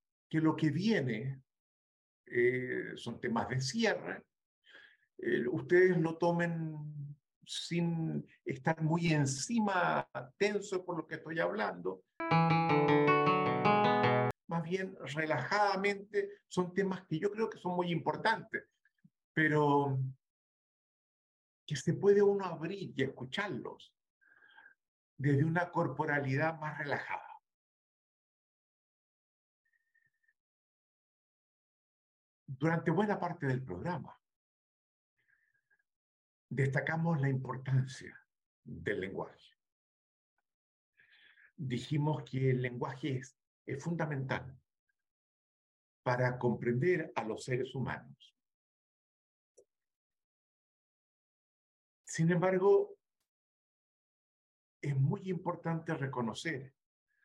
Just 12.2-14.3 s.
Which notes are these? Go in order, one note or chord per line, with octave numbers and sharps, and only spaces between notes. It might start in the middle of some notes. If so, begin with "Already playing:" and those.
Already playing: E4
E3
E3
D3
D3
F#4
F#3
B2
G#3
B3
B2